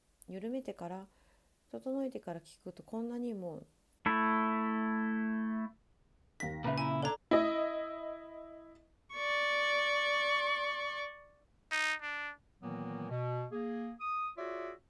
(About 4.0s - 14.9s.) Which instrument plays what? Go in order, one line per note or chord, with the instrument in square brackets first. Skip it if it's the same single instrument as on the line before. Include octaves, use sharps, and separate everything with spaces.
[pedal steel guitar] A3 E4
[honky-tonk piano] D#2 A#6 [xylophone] B6
[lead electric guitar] A#2 C#3 [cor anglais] B4 [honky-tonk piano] E5 A#5
[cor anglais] E4 [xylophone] G#5
[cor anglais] D4 [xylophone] A4 A#5 [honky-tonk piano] D5 G#6
[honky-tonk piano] E4 D#5
[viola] D5 C#6
[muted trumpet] D#4
D4
[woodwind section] A#2 D#3 E3 F#3 A#3 B3
B2
A#3 G#4
D#6
F4 F#4 G#4 C#5 D5 E5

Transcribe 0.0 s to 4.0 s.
緩めてから整えてから聞くとこんなにも